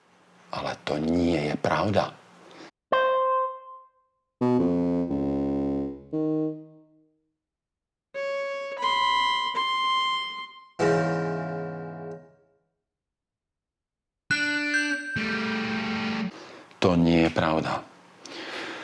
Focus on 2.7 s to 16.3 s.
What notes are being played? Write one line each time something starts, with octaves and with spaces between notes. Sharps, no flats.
C5
B2
F2
C#2
D#3
C#5
B5 C6
C6
E2 G#2 C#3 E3
D4 F#6
G6
G3 A3